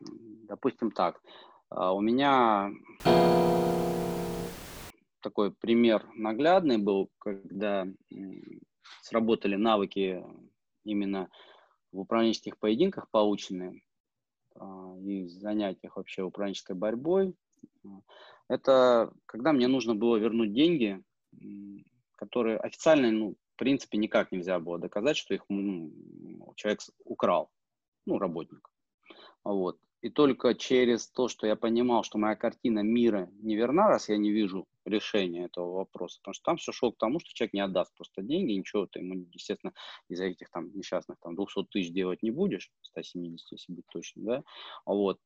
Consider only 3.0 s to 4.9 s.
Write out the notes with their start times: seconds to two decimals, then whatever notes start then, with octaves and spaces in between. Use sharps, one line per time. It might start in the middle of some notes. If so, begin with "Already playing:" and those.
3.05 A#2 C#3 E3 F3 B3 D#4